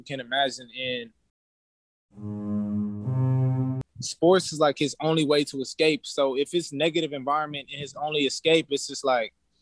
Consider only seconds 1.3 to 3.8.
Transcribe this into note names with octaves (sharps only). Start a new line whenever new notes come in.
G#2
C3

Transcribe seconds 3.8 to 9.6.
sports is like his only way to escape. So if it's negative environment and his only escape, it's just like,